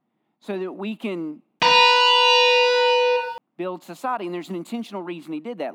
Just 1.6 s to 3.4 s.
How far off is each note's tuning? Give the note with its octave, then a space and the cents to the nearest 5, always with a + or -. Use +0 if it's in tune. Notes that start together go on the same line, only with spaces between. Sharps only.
B4 +0 A#5 -5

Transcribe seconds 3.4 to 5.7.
build society. And there's an intentional reason He did that.